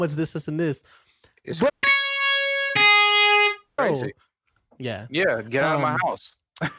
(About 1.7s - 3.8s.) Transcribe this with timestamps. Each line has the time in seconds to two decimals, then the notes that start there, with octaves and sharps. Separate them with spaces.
1.84 C#5
2.77 G#4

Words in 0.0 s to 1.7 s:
What's this, this, and this?" it's Bro.